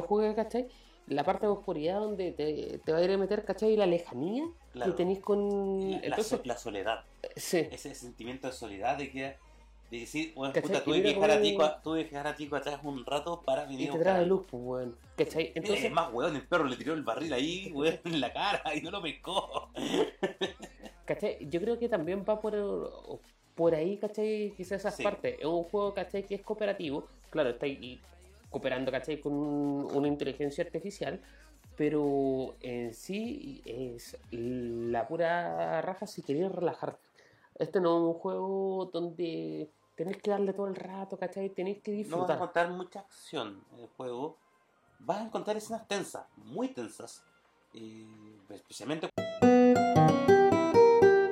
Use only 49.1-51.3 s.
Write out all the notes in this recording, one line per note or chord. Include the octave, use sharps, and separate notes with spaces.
E5
B3
F5
D#3
C#4
G4
E4
A#4
G4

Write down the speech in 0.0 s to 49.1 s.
juegos, ¿cachai? La parte de oscuridad donde te, te va a ir a meter, ¿cachai? La lejanía Claro. que tenéis con... La, Entonces, la soledad, sí. ese sentimiento de soledad de que de decir, bueno, puta, Y tuve que, dejar a Tico, tuve que dejar a Tico atrás un rato para venir Y a te trae luz, pues, weón. ¿Cachai? Mira, Entonces, es más, weón, el perro le tiró el barril ahí, weón, en la cara y no lo pescó. ¿cachai? Yo creo que también va por, por ahí, ¿cachai? Quizás esas Sí. partes. Es un juego, ¿cachai? Que es cooperativo. Claro, está ahí cooperando, ¿cachai? Con un- una inteligencia artificial. Pero en sí es la pura raja si queréis relajarte. Este no es un juego donde tenéis que darle todo el rato, ¿cachai? Tenéis que No vas a disfrutar. encontrar mucha acción en el juego. Vas a encontrar escenas tensas, muy tensas. eh, especialmente